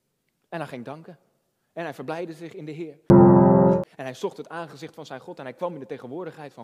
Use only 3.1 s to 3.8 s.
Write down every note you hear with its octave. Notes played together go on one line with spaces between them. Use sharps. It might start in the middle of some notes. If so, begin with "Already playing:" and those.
Already playing: G1 F2 C3